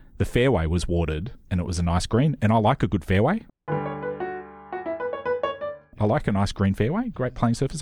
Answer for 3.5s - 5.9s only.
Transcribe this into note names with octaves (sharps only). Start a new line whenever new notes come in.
D2 D3 G3 B4
C#5
B4
F#4
F#4
E4
B4
C#5
B4
C#5
D5